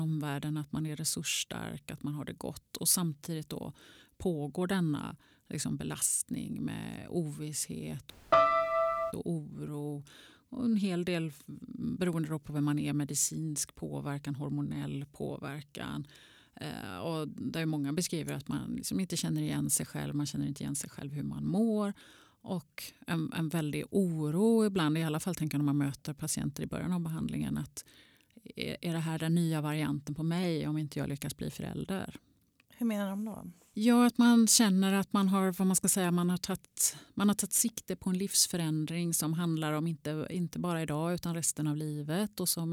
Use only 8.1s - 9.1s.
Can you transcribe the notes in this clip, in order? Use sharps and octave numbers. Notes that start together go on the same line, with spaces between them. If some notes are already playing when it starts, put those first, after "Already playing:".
E5 D6 E6